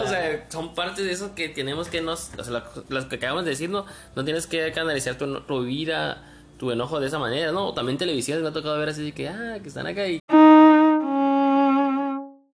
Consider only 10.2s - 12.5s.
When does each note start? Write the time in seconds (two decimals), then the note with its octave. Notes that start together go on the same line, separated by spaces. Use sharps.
10.31 D#4
11.05 C#4